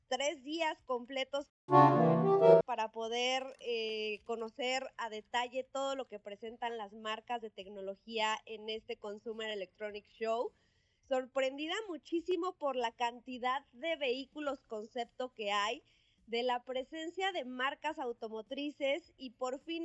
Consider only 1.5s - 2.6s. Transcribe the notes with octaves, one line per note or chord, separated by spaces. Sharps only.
C#3 D4 F4 F#4
E3 A#3
G4
E3 F#3 A#4 E5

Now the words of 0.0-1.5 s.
tres días completos